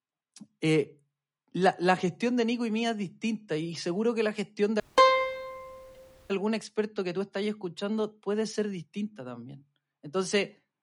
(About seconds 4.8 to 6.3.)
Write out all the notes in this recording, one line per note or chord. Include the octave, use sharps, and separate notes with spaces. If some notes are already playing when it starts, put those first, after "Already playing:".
C5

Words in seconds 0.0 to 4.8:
eh, la, la, gestión de Nico y mía es distinta y seguro que la gestión de